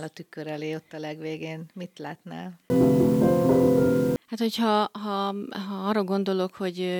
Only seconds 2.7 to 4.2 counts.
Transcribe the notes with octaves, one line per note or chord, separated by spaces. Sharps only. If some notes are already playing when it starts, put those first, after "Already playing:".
Already playing: C3 F3 B4
D2
D2
F3 C5
C3
B4
D2
A#4
D2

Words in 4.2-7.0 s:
Hát, hogyha ha, ha arra gondolok, hogy